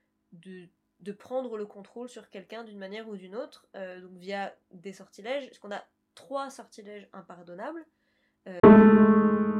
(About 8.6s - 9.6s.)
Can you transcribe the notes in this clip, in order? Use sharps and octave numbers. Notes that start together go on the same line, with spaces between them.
G#3 A3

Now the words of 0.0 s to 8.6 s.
de, prendre le contrôle sur quelqu'un d'une manière ou d'une autre, euh, donc via des sortilèges. Parce qu'on a trois sortilèges impardonnables